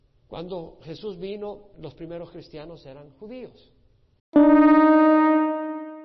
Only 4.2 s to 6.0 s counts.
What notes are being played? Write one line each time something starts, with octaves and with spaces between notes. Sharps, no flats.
D4 D#4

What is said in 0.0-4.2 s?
Cuando Jesús vino, los primeros cristianos eran judíos